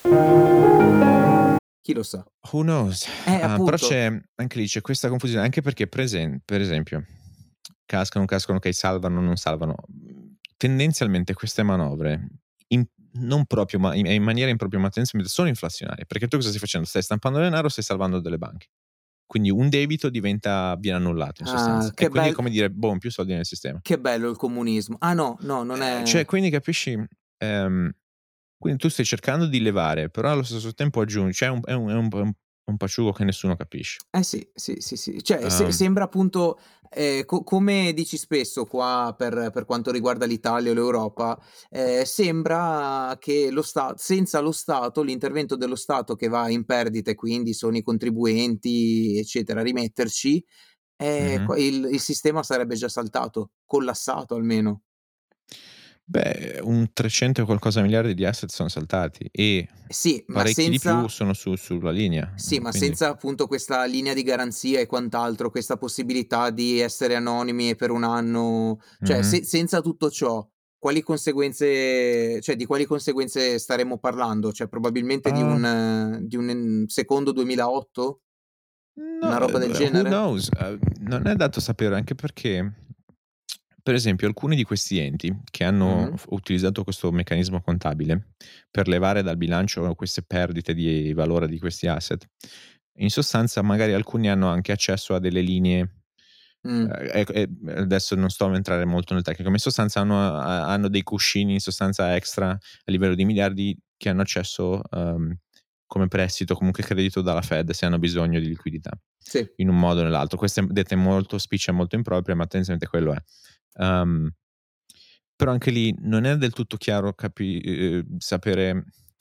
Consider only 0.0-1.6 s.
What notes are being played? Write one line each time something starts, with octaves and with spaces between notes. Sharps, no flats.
F4
D#3 D#4
F4
D#3
F4
D#3
G#4
G#2 A#4
D#3 C#4
D#3 C#4